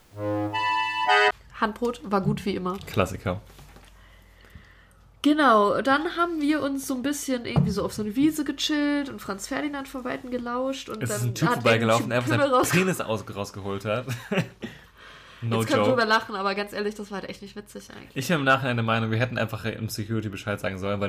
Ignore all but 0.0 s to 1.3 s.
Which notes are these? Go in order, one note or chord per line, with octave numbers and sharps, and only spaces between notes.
G#2
A5 B5
G#4 D#5 F#5 A5 B5 G6